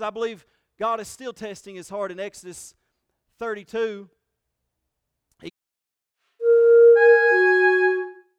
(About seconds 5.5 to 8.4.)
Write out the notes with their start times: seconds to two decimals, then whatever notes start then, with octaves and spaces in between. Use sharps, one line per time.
6.41 A#4
6.97 G#5
7.30 F#4